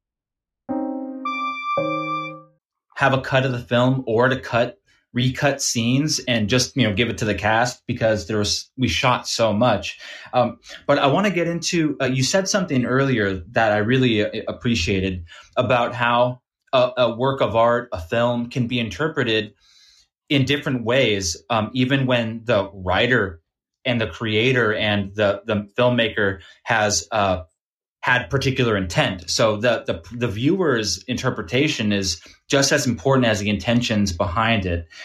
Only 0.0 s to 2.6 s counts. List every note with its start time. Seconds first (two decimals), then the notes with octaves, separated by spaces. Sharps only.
0.69 C4 C#4 D#4
1.25 D6
1.77 D#3 C5 C#5